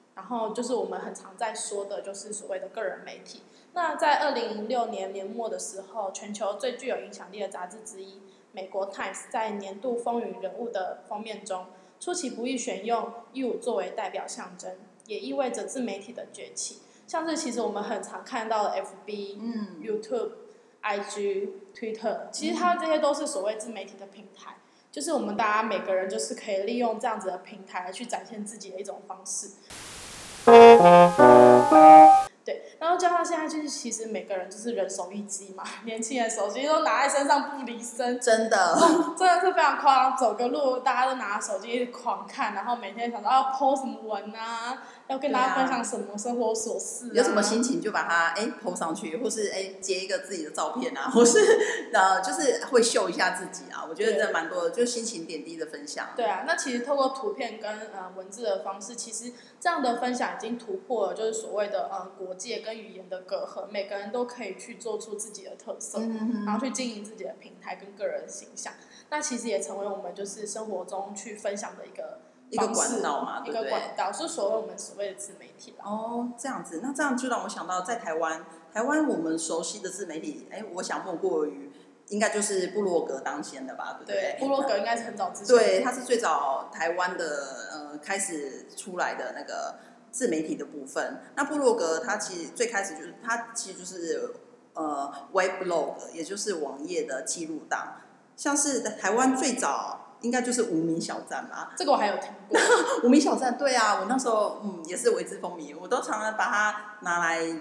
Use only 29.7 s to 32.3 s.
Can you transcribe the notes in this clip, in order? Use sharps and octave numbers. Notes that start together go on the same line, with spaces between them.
A#3 G#4 C5 G#5
F3
B2 D4
D#4 G5 D#6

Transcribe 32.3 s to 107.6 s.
对。然后加上现在就是其实每个人就是人手一机嘛，年轻人手机都拿在身上不离身，真的，真的是非常夸张。走个路大家都拿着手机狂看，然后每天想到要 po 什么文啊。要跟大家分享什么生活琐事？有什么心情就把它哎 po 上去，或是哎截一个自己的照片啊，或是 呃就是会秀一下自己啊。我觉得真的蛮多的，就心情点滴的分享。对啊，那其实透过图片跟呃文字的方式，其实这样的分享已经突破了就是所谓的呃国界跟语言的隔阂，每个人都可以去做出自己的特色，嗯、然后去经营自己的平台跟个人形象。那其实也成为我们就是生活中去分享的一个。一个管道嘛，对不对？一个管道是所谓我们所谓的自媒体。哦，这样子，那这样就让我想到，在台湾，台湾我们熟悉的自媒体，哎，我想莫过于应该就是部落格当先的吧，对不对？对，部落格应该是很早之前。对，它是最早台湾的呃开始出来的那个自媒体的部分。那部落格它其实最开始就是它其实就是 呃 web blog，也就是网页的记录档，像是台湾最早。应该就是无名小站吧，这个我还有听过。无名小站，对啊，我那时候嗯也是为之风靡，我都常常把它拿来